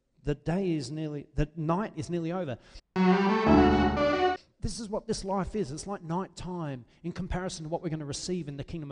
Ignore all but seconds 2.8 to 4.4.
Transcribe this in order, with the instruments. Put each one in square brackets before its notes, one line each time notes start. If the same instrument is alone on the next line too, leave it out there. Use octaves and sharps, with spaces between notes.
[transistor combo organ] F#3
G3
A3
[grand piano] E1 D2 D3 [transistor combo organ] E4
[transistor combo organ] F#4
F#4
D4
F#4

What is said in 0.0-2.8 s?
the day is nearly, the night is nearly over.